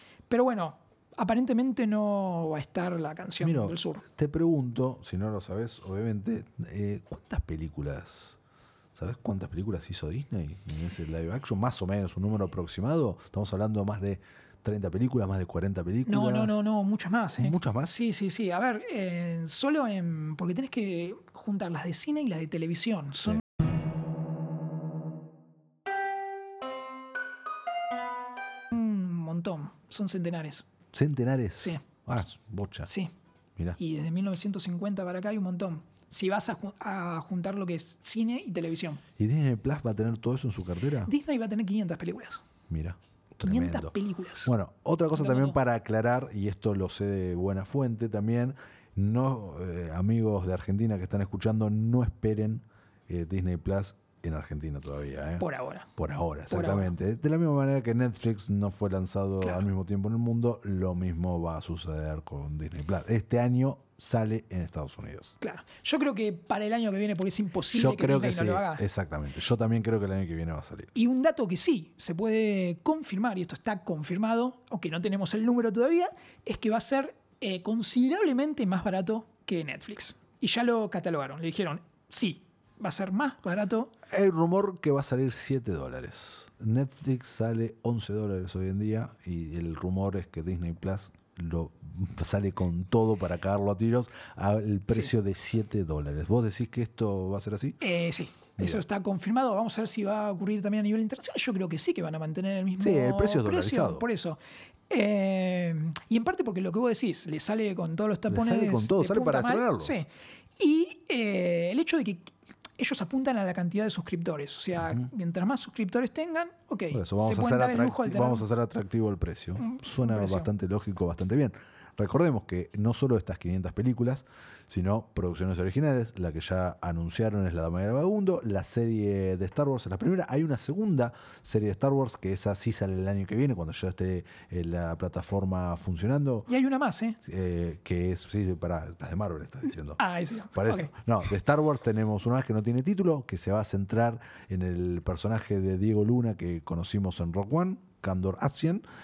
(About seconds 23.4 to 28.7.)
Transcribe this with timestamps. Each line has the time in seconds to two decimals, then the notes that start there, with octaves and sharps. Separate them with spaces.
23.59 D#3 E3 B3
25.86 G4
26.62 C4
27.15 F#6
27.46 D#6
27.67 F5
27.91 B3
28.37 G5